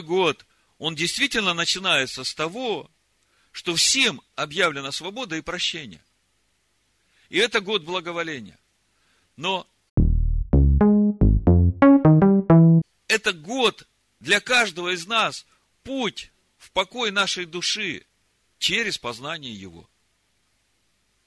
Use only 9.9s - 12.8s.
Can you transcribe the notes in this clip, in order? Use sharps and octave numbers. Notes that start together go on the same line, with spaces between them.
D#1
C#2
G#3
G#1
F2
C#4
D#3
G3
E3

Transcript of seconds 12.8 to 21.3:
это год для каждого из нас, путь в покой нашей души через познание Его–